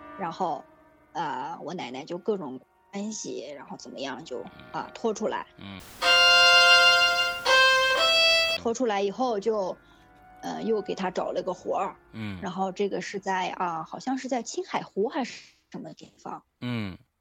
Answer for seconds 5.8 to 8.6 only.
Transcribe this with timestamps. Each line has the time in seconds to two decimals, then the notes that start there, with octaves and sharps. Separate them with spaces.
6.02 C5 F5
7.45 C5
7.97 E5